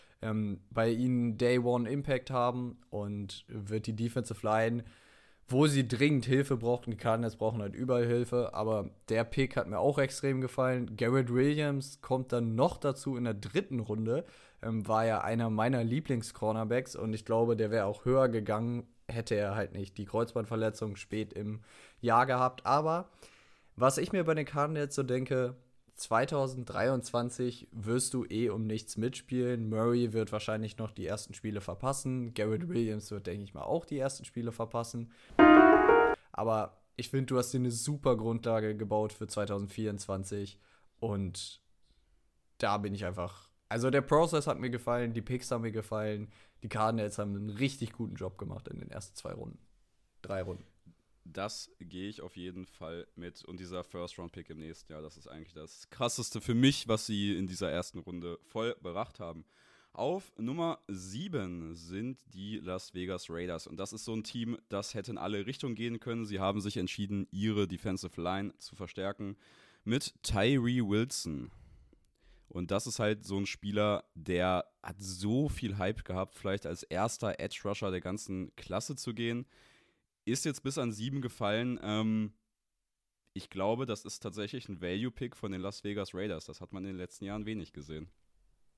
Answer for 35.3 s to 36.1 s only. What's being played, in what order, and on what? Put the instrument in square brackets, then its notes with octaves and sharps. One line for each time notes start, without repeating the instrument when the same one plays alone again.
[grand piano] D#4 F4
E4 F#4
F#4 G#4
G#4 A#4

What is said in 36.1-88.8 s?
Aber ich finde, du hast dir eine super Grundlage gebaut für 2024. Und da bin ich einfach. Also der Prozess hat mir gefallen, die Picks haben mir gefallen. Die Cardinals haben einen richtig guten Job gemacht in den ersten zwei Runden. Drei Runden. Das gehe ich auf jeden Fall mit. Und dieser First-Round-Pick im nächsten Jahr, das ist eigentlich das krasseste für mich, was sie in dieser ersten Runde voll beracht haben. Auf Nummer 7 sind die Las Vegas Raiders. Und das ist so ein Team, das hätte in alle Richtungen gehen können. Sie haben sich entschieden, ihre Defensive Line zu verstärken mit Tyree Wilson. Und das ist halt so ein Spieler, der hat so viel Hype gehabt, vielleicht als erster Edge Rusher der ganzen Klasse zu gehen ist jetzt bis an sieben gefallen. Ähm, ich glaube, das ist tatsächlich ein Value-Pick von den Las Vegas Raiders. Das hat man in den letzten Jahren wenig gesehen.